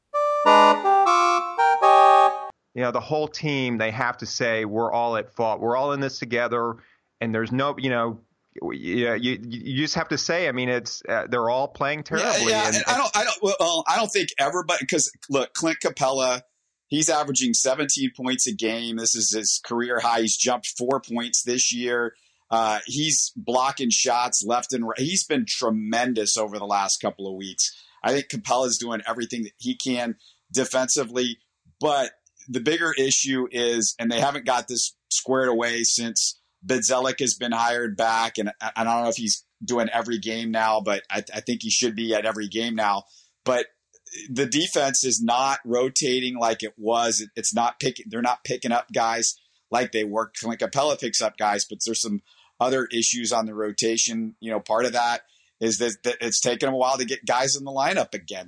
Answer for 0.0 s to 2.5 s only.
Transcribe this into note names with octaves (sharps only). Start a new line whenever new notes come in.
D5
G#3 D4 B4 D5 A#5
G4
F4 C#6 D6 E6
A#4 G5
G4 C#5 D#5 G#5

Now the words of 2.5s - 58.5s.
you know the whole team, they have to say we're all at fault. We're all in this together, and there's no you know yeah, you you just have to say. I mean, it's uh, they're all playing terribly. Yeah, yeah. And, and I don't, I don't, well, I don't think everybody because look, Clint Capela, He's averaging 17 points a game. This is his career high. He's jumped four points this year. Uh, he's blocking shots left and right. He's been tremendous over the last couple of weeks. I think Capela's doing everything that he can defensively, but the bigger issue is, and they haven't got this squared away since Bzdelik has been hired back, and I, I don't know if he's doing every game now, but I, I think he should be at every game now. But the defense is not rotating like it was. It's not picking. They're not picking up guys like they were. Clint Capela picks up guys, but there's some other issues on the rotation. You know, part of that is that, that it's taken them a while to get guys in the lineup again.